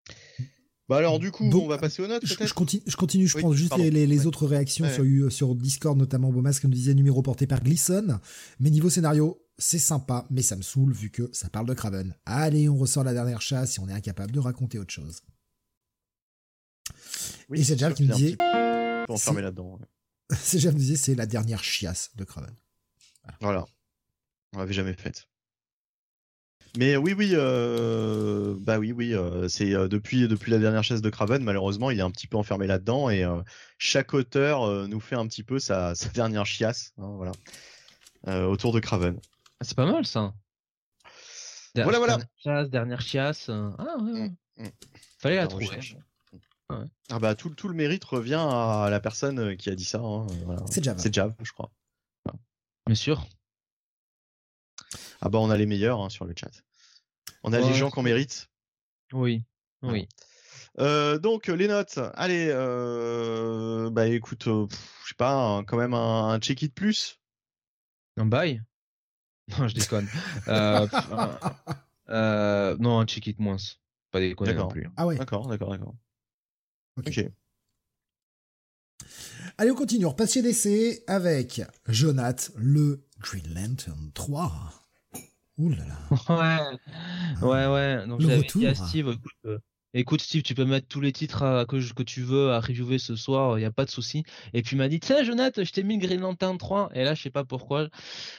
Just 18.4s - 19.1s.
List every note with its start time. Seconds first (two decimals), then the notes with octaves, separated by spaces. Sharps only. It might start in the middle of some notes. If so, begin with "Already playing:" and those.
Already playing: F4 F5
18.53 A#3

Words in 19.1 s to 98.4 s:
enfermé là-dedans. C'est Jam disait, c'est la dernière chiasse de Craven. Voilà. On l'avait jamais faite. Mais oui, oui, euh, bah oui, oui, euh, c'est euh, depuis depuis la dernière chasse de Craven, malheureusement, il est un petit peu enfermé là-dedans et euh, chaque auteur nous fait un petit peu sa, sa dernière chiasse, hein, voilà, autour de Craven. Ah, c'est pas mal ça. voilà, voilà. Dernière chasse, dernière chiasse. Ah ouais. ouais. Mm, mm. Fallait la trouver. Ah bah tout, tout le mérite revient à la personne qui a dit ça. Hein, C'est Jav. C'est Jav, je crois. Bien sûr. Ah bah on a les meilleurs hein, sur le chat. On a les gens qu'on mérite. Oui, oui. Euh, donc les notes, allez, euh, bah écoute, euh, je sais pas, quand même un, un check it plus. Un bail Non, je déconne. euh, euh, non, un check it moins. Pas déconner non plus. Ah ouais. D'accord, d'accord, d'accord. Ok. Allez, on continue. On repasse chez DC avec Jonath, le Green Lantern 3. Ouh là là. Ouais, ouais, ouais. Donc j'avais dit à Steve, écoute, euh, écoute, Steve, tu peux mettre tous les titres que, que tu veux à reviewer ce soir, il y a pas de souci. Et puis il m'a dit, tiens, Jonath, je t'ai mis le Green Lantern 3. Et là, je sais pas pourquoi.